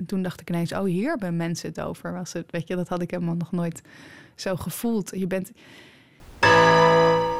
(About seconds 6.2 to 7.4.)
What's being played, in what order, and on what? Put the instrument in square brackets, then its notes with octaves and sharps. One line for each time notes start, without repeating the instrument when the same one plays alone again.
[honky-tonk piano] A1 G#6 A6 [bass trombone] E3 [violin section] B4 B5 [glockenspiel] A#5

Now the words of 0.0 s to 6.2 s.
En toen dacht ik ineens, oh, hier hebben mensen het over. Was het, weet je, dat had ik helemaal nog nooit zo gevoeld. Je bent,